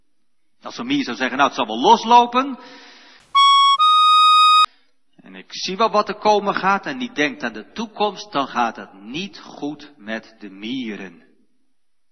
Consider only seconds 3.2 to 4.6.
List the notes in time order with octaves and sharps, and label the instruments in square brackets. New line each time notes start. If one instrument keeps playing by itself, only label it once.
[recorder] C#6
D#6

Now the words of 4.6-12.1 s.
En ik zie wel wat er komen gaat en die denkt aan de toekomst, dan gaat het niet goed met de mieren.